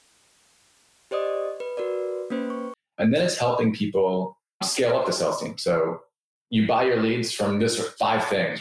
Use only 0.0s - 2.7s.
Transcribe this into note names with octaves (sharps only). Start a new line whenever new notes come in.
G4 C5 D5 D#5 D#6
B4
F#4 A#4 B4 D5
A#3 C#4 B4 C5
C#6